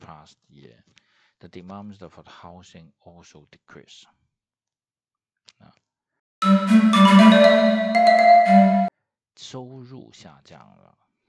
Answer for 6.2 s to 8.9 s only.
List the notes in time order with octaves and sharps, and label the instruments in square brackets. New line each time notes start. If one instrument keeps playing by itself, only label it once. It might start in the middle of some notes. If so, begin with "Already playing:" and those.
[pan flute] G3 [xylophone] E6
[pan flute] A3
[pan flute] G3 [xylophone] D6
[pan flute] G3 [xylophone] B5
[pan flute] A3 [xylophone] E5
[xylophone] D5
E5
F5
E5
F5
[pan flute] G3